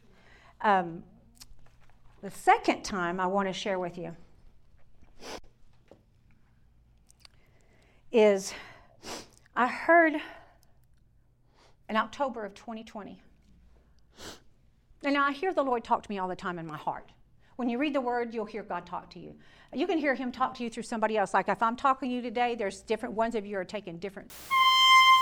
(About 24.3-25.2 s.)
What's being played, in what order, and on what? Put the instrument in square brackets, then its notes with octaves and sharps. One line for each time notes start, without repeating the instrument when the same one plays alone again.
[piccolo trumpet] C6